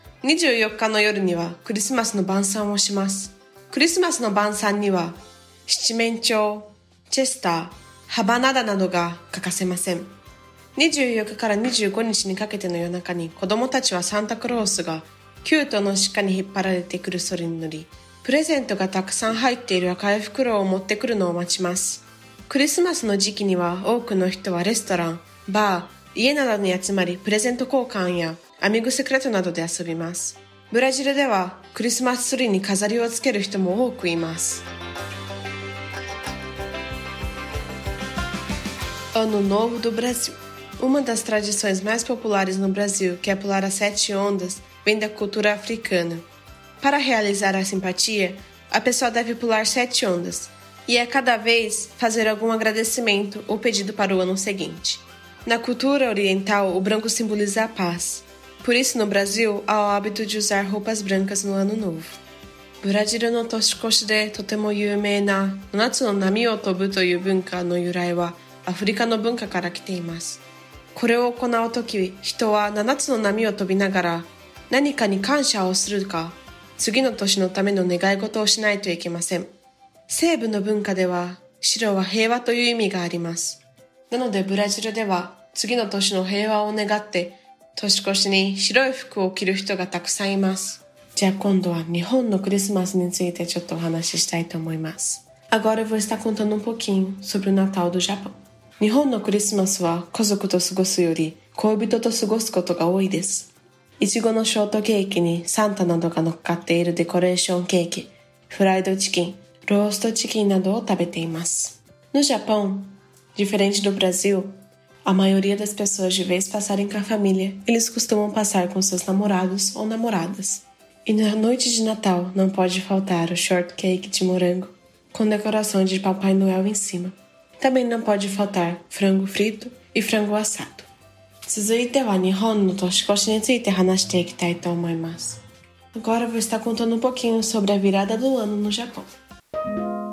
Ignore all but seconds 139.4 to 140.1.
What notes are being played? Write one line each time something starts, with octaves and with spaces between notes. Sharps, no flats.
D#5
G#3 B3
F4